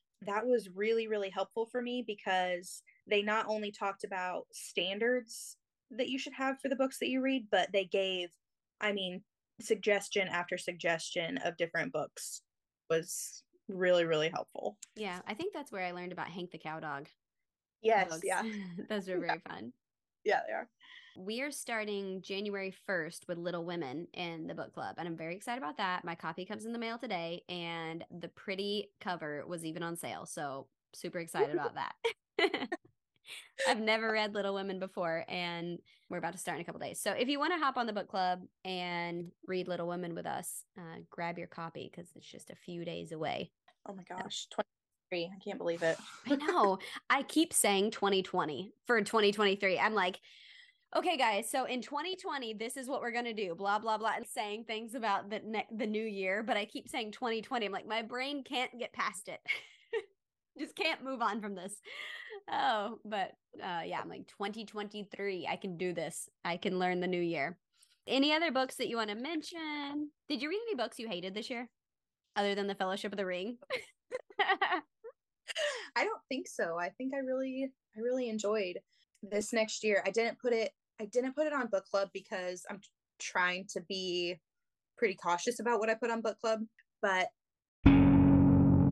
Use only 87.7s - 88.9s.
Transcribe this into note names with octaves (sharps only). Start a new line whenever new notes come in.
F#1 F2 A2 C#4